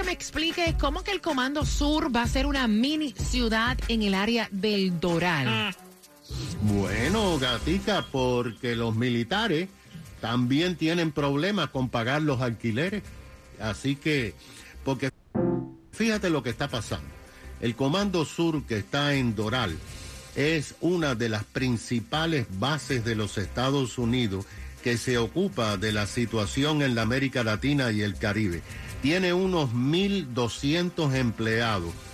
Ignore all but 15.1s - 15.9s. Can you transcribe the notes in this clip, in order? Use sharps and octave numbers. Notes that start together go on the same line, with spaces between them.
C2 C3 F3